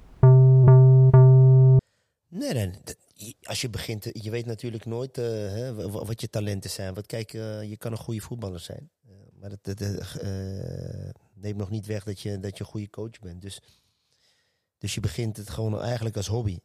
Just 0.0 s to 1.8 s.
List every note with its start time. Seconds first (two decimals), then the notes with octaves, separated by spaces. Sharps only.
0.23 C3
0.63 B2
0.68 C3
1.14 C3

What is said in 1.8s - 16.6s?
Nee, Als je begint, eh, je weet natuurlijk nooit eh, hè, wa- wa- wat je talenten zijn. Want kijk, eh, je kan een goede voetballer zijn. Maar dat, dat neemt nog niet weg dat je, dat je een goede coach bent. Dus Dus je begint het gewoon eigenlijk als hobby.